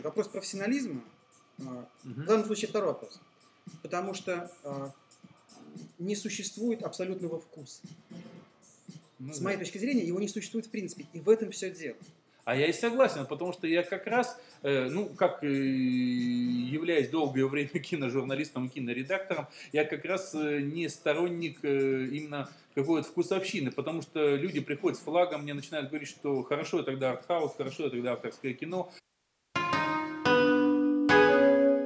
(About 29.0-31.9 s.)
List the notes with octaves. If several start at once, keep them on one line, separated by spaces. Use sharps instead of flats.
F4
D#4
B3 D4
B3 G#4
C#4 C#5